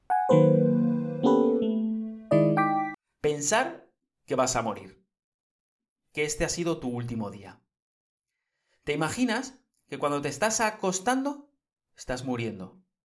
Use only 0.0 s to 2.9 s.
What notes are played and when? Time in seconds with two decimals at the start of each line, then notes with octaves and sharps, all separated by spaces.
0.10 F#5 G#5
0.29 D#3 F#3 A#3 B4 C5
1.23 A#3 B3 C#4 G4 A4 B4
1.62 A3
2.31 D#3 G#3 E4 D5 D#5
2.56 D#4 G5 D6 B6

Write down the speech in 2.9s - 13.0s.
pensar que vas a morir, que este ha sido tu último día. ¿Te imaginas que cuando te estás acostando, estás muriendo?